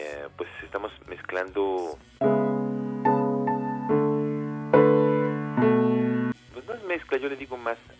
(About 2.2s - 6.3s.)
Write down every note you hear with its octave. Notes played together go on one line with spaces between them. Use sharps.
C#3 G#3 B3 E5
C#3 G#3 B3 A5
A5
D3 A3
D3 A3 B4
B2 A3